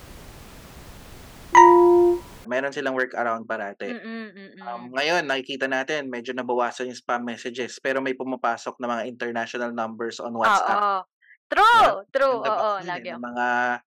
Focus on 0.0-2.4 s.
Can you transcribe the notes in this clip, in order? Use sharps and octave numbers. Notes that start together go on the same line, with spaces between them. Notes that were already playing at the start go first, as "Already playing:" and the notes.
F4 A#5 B5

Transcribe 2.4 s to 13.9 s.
Meron silang workaround parate. Mm-mm, mm-mm. Um, ngayon, nakikita natin, medyo nabawasan yung spam messages, pero may pumapasok na mga international numbers on WhatsApp. Oo. True. True. Ganda Oo. pa din, Lagi mga